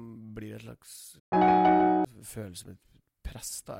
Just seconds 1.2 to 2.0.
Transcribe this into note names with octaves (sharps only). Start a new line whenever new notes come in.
F#3 D#4 G#5
F#5
G#5
F#3 D#4 F#5
F#5